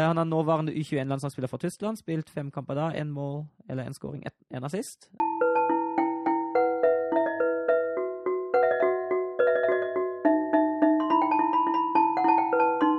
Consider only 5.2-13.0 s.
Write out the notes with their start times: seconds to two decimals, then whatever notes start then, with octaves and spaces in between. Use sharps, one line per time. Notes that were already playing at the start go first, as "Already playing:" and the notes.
Already playing: E4 A5
5.41 B4
5.55 A5
5.69 E4
5.98 E4 G5
6.26 E4 G5
6.55 B4 F#5
6.83 B4 E5
7.12 E4 E5
7.26 D#5
7.40 B4
7.68 B4 E5
7.97 F#4
8.26 F#4
8.54 B4 F#5
8.63 E5
8.71 D#5
8.80 F#4 E5
9.11 F#4
9.39 B4 D#5
9.47 E5
9.56 D#5
9.63 E5
9.69 F#4 D#5
9.82 D#5
9.96 F#4
10.25 D#4 E5
10.53 D#4 E5
10.82 D#4 E5
11.00 C6
11.10 E4 B5
11.22 G5
11.31 A5
11.39 E4
11.53 B5
11.67 E4
11.74 B5
11.95 E4 A5
12.17 F#5
12.24 E4 A5
12.38 G5
12.53 B4
12.60 A5
12.81 D#4 C6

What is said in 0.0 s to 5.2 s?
han er nåværende U21-landslagsspiller for Tyskland. Spilt fem kamper da. Én mål eller én skåring, én assist.